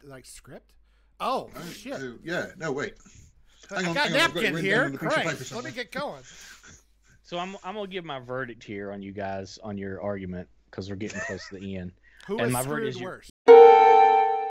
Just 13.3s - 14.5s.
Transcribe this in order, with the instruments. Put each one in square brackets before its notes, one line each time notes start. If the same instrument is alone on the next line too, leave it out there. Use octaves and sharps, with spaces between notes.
[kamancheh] A4 G5 [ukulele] A#4 F#5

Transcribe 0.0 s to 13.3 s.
Like script? Oh uh, shit! Oh, yeah. No, wait. Hang I on, got hang on, got napkin here. down on a piece of paper Christ, let me get going. So I'm I'm gonna give my verdict here on you guys on your argument because we're getting close to the end. Who and my screwed verdict is you're, worse?